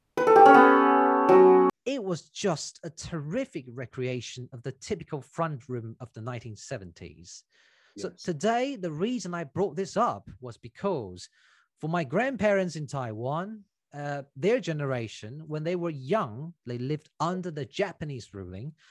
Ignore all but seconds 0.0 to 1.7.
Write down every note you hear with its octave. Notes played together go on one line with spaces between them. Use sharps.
B4
A4
G4
C#4
B3
F#3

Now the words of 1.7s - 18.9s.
It was just a terrific recreation of the typical front room of the 1970s. So Yes. today, the reason I brought this up was because for my grandparents in Taiwan, uh, their generation, when they were young, they lived under the Japanese ruling